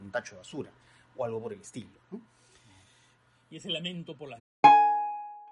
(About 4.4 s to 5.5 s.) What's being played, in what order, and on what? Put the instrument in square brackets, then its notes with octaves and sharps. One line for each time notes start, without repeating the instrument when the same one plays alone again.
[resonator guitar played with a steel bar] G#5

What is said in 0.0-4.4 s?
un tacho de basura o algo por el estilo, ¿no? y ese lamento por las